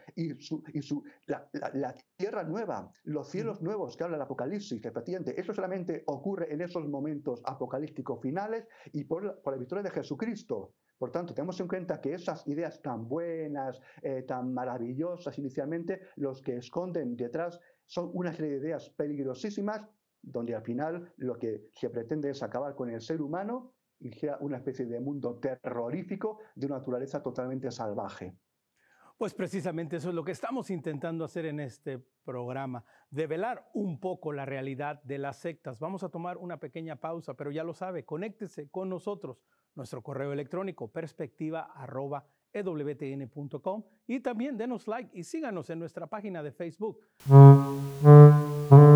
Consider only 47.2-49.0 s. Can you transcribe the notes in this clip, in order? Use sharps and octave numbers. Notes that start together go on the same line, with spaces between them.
C#3
D3
C#3
D3